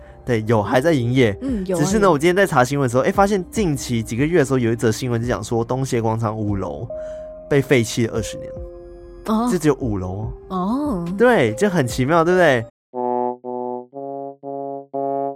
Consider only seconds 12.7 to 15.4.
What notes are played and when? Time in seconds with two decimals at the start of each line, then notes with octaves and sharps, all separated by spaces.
12.95 B2
13.45 B2
13.94 C#3
14.44 C#3
14.94 C#3